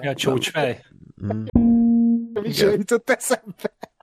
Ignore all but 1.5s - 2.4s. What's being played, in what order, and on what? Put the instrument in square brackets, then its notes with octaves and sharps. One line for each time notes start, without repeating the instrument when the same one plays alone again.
[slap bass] A#3